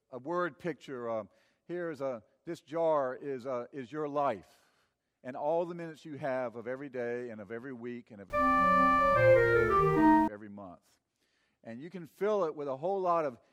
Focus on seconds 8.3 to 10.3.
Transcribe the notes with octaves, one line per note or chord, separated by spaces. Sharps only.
C4 D5
F#3
C4
F#3
A#2 C5
A#2 A#4
D2 A4
G4
D#3
G4
A3 D#4